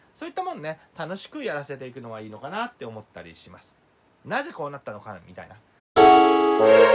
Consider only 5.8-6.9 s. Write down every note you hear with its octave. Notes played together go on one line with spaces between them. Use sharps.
C#4 E4 G#4 A4 F#5
A2 A#4 C5 C#5